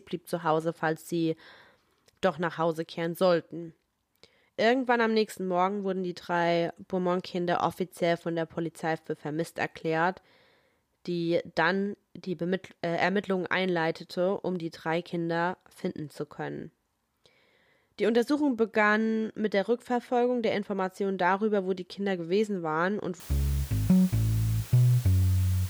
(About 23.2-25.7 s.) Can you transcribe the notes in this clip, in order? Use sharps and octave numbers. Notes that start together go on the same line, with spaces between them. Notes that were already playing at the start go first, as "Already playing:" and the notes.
C#2
G#1
F#3
A1
B2
F#2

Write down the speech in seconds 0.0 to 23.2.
blieb zu Hause, falls sie doch nach Hause kehren sollten. Irgendwann am nächsten Morgen wurden die drei Beaumont-Kinder offiziell von der Polizei für vermisst erklärt die dann die Bemittl äh, Ermittlungen einleitete, um die drei Kinder finden zu können. Die Untersuchung begann mit der Rückverfolgung der Informationen darüber, wo die Kinder gewesen waren und